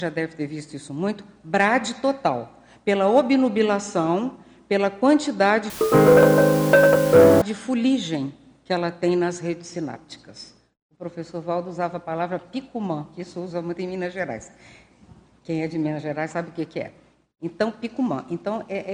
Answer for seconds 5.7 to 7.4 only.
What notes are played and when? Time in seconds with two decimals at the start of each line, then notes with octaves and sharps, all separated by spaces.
5.81 A4
5.92 D#3 G#3 C4 A#4
6.06 B4
6.17 C#5
6.23 C5
6.38 C#5
6.73 C#5
6.83 C#5
6.93 C5
7.13 G2 E3 G#3 C#4 E4 B4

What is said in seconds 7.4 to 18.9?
de fuligem que ela tem nas redes sinápticas. O professor Valdo usava a palavra picumã, que isso usa muito em Minas Gerais. Quem é de Minas Gerais sabe o que, que é. Então, Picumã. Então, é,